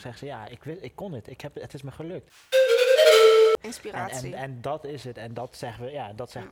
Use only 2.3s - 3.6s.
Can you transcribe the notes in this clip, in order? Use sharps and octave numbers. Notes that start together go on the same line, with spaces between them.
C5
A#4
B4
C5
D#5
A#4
A4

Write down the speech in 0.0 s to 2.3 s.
Zeggen ze, ja, ik, wist, ik kon het. Ik heb, het is me gelukt.